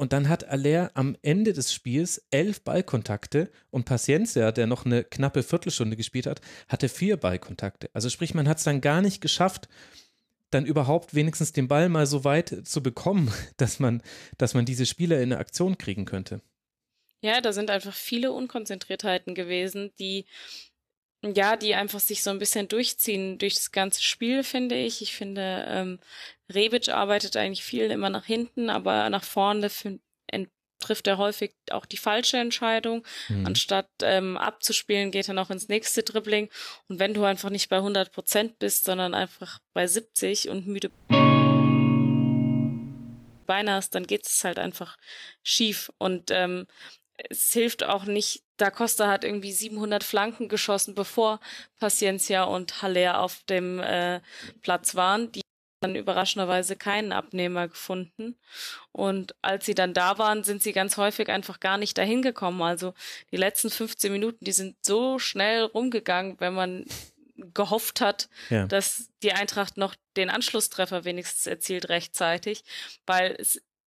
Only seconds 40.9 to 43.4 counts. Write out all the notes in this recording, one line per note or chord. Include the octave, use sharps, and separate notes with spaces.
A#2 C#3 D#4 C#5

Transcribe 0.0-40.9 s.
Und dann hat Aller am Ende des Spiels elf Ballkontakte und Paciencia, der noch eine knappe Viertelstunde gespielt hat, hatte vier Ballkontakte. Also sprich, man hat es dann gar nicht geschafft, dann überhaupt wenigstens den Ball mal so weit zu bekommen, dass man, dass man diese Spieler in eine Aktion kriegen könnte. Ja, da sind einfach viele Unkonzentriertheiten gewesen, die ja, die einfach sich so ein bisschen durchziehen durch das ganze Spiel, finde ich. Ich finde, ähm, Rebic arbeitet eigentlich viel immer nach hinten, aber nach vorne trifft er häufig auch die falsche Entscheidung. Mhm. Anstatt ähm, abzuspielen, geht er noch ins nächste Dribbling. Und wenn du einfach nicht bei 100 Prozent bist, sondern einfach bei 70 und müde